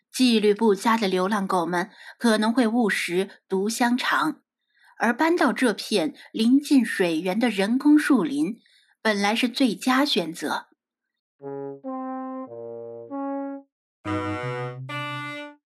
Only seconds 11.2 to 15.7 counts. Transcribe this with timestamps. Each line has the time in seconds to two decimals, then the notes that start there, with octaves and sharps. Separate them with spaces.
11.42 C#3
11.85 C4
12.46 A#2
13.09 C#4
14.05 G2 B2 D#4
14.43 C3
14.89 D4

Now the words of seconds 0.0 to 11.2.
纪律不佳的流浪狗们可能会误食毒香肠，而搬到这片临近水源的人工树林，本来是最佳选择。